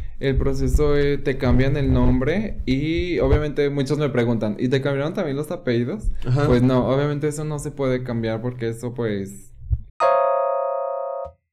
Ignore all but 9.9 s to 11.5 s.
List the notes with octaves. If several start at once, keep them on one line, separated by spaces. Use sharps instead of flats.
C5 C#5 E5 F5 A#5 D#6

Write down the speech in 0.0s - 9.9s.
el proceso te cambian el nombre y obviamente muchos me preguntan, ¿y te cambiaron también los apellidos? Pues no, obviamente eso no se puede cambiar porque eso pues...